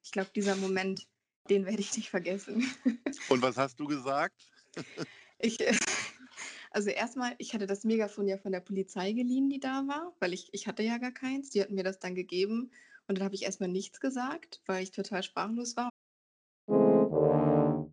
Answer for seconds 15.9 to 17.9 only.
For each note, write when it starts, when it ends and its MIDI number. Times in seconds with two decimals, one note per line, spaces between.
16.70 17.03 49
16.70 17.03 52
16.70 17.03 56
16.70 17.03 57
16.70 17.03 60
16.70 17.03 61
17.11 17.82 39
17.11 17.82 50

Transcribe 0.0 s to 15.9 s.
Ich glaube, dieser Moment, den werde ich nicht vergessen. Und was hast du gesagt? ich, also erstmal, ich hatte das Megafon ja von der Polizei geliehen, die da war, weil ich, ich hatte ja gar keins. Die hatten mir das dann gegeben. Und dann habe ich erstmal nichts gesagt, weil ich total sprachlos war.